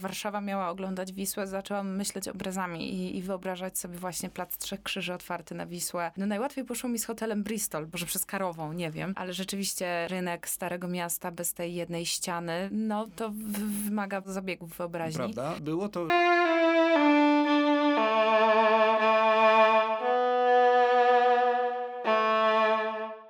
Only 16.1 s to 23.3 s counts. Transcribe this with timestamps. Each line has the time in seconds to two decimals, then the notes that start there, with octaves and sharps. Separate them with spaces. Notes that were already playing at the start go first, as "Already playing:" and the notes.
Already playing: F4
16.45 E4
16.96 D4
17.47 D4
17.97 A3
18.99 A3
20.00 B3
22.05 A3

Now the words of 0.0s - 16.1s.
Warszawa miała oglądać Wisłę, zaczęłam myśleć obrazami i, i wyobrażać sobie właśnie Plac Trzech Krzyży otwarty na Wisłę. No najłatwiej poszło mi z hotelem Bristol, może przez Karową, nie wiem, ale rzeczywiście rynek Starego Miasta bez tej jednej ściany, no to w- wymaga zabiegów wyobraźni. Prawda? Było to